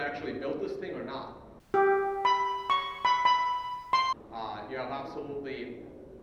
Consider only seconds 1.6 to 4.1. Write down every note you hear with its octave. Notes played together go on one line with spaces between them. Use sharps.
G4
B5
C#6
B5
B5
C6